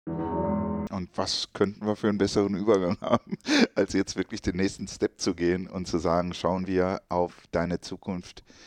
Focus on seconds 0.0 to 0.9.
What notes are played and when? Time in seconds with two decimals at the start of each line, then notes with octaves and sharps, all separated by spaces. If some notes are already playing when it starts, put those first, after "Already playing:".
0.07 E2 E3
0.19 E2 E3
0.32 F#2
0.44 G#2